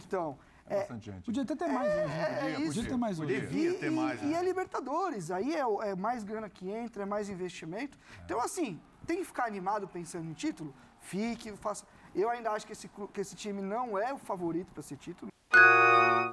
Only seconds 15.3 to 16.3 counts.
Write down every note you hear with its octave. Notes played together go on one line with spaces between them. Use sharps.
A#2 A#3 F#4 D#6 F#6 G#6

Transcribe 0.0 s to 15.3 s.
Então. É é, bastante gente. Podia até ter mais hoje. né? é Podia isso. ter mais hoje. Devia ter mais, E, né? é Libertadores, aí é, é mais grana que entra, é mais investimento. Então, assim, tem que ficar animado pensando em título? Fique, faça. Eu ainda acho que esse, que esse time não é o favorito para esse título,